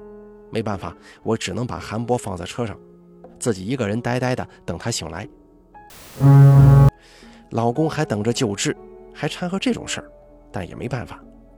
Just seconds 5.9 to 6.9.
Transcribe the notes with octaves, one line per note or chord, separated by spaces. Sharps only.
C#3
A#1 C#3